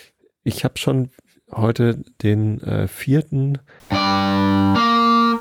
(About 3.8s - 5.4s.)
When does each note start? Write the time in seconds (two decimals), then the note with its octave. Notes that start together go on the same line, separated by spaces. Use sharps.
3.92 G2 D5
4.76 A#3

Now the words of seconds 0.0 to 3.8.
ich habe schon heute den äh, vierten